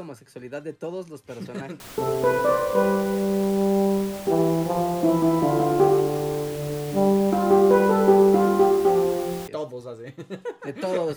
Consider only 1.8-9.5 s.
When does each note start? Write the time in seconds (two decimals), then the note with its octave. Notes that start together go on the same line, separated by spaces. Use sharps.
1.98 C3 A4
2.24 B4
2.45 D5
2.49 C5
2.75 G3 B4
4.27 E3 G4
4.65 F3
5.03 E3 E4
5.22 E4
5.41 D3 F4
5.60 F4
5.79 D3 G4
6.55 D3
6.94 G3
7.33 G3 F4
7.51 G4
7.71 B4
7.89 A4
8.08 G4
8.34 F4
8.59 G4
8.84 F3 G4